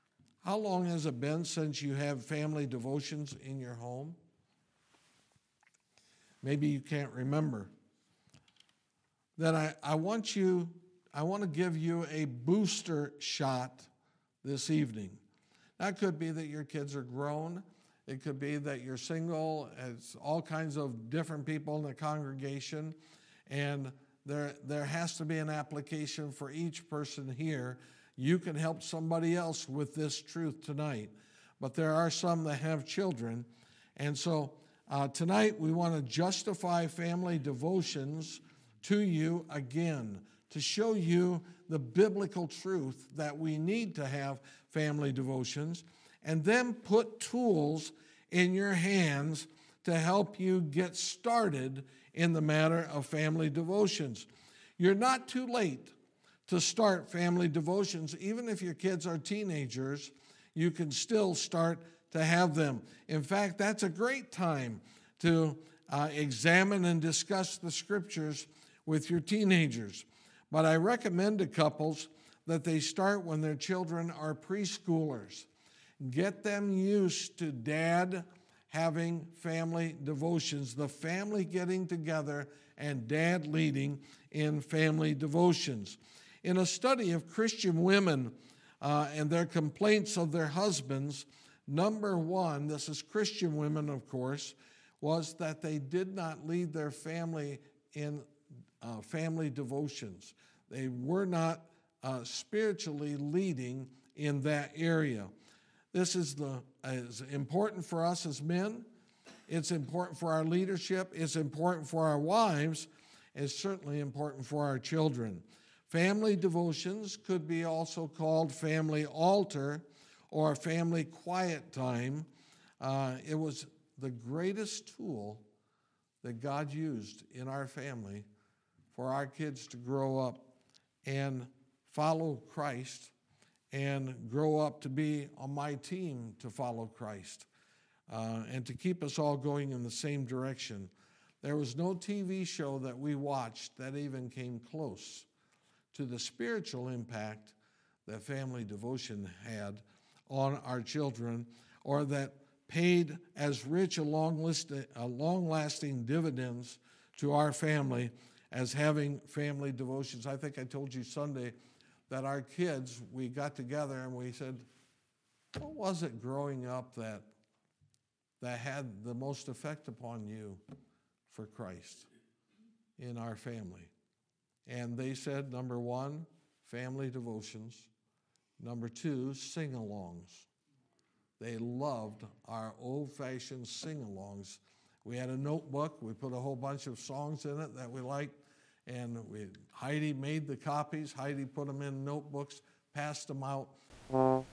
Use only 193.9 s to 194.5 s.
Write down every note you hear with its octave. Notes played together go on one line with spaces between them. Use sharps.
C3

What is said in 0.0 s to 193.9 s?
how long has it been since you have family devotions in your home? Maybe you can't remember. Then I, I want you, I want to give you a booster shot this evening. That could be that your kids are grown. It could be that you're single. It's all kinds of different people in the congregation. And there, there has to be an application for each person here. You can help somebody else with this truth tonight. But there are some that have children. And so uh, tonight we want to justify family devotions to you again to show you the biblical truth that we need to have family devotions and then put tools in your hands to help you get started in the matter of family devotions. You're not too late to start family devotions, even if your kids are teenagers, you can still start to have them. In fact, that's a great time to uh, examine and discuss the scriptures with your teenagers. But I recommend to couples that they start when their children are preschoolers. Get them used to dad having family devotions, the family getting together and dad leading in family devotions. In a study of Christian women uh, and their complaints of their husbands, number one, this is Christian women, of course, was that they did not lead their family in uh, family devotions. They were not uh, spiritually leading in that area. This is, the, is important for us as men. It's important for our leadership. It's important for our wives. It's certainly important for our children. Family devotions could be also called family altar or family quiet time. Uh, it was the greatest tool that God used in our family for our kids to grow up and follow Christ and grow up to be on my team to follow Christ uh, and to keep us all going in the same direction. There was no TV show that we watched that even came close to the spiritual impact that family devotion had on our children or that paid as rich a long, list, a long lasting dividends to our family as having family devotions. I think I told you Sunday that our kids, we got together and we said, what was it growing up that, that had the most effect upon you for Christ in our family? And they said, number one, family devotions. Number two, sing alongs. They loved our old fashioned sing alongs. We had a notebook, we put a whole bunch of songs in it that we liked and we, Heidi made the copies. Heidi put them in notebooks, passed them out